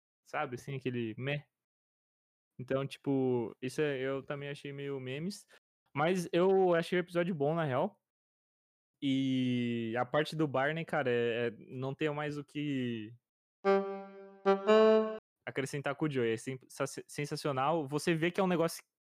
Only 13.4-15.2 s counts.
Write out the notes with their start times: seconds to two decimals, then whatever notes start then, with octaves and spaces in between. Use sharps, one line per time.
13.66 G3
14.46 G3
14.68 A3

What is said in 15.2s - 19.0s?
acrescentar com o Joey. É sen- sa- sensacional. Você vê que é um negócio.